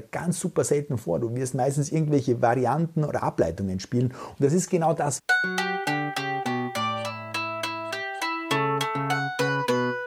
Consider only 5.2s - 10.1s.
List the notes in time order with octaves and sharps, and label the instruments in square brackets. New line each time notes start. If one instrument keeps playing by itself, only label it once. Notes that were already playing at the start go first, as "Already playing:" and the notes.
[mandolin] F#5
[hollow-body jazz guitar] F#3
[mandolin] G4
[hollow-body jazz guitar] D3 [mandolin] G4
[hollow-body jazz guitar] C#3 [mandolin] G4
[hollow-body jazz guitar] B2 [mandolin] G4
[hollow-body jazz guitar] A2 [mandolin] D5
[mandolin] E4
E4
E4
G4
E4
[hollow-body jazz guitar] C#3 [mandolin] A3
[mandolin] A3
[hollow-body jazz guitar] C#3
[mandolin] F#5
[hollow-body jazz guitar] C#3 [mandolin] B4
[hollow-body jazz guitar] B2 [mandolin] B4